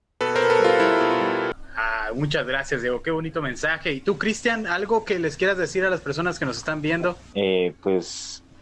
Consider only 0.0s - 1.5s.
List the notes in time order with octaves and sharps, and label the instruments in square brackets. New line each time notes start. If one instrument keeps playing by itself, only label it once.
[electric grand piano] B2 A4 B4
B2 A#4 C5
A4 B4
G3 F4
G3 E4
B2
F4
G3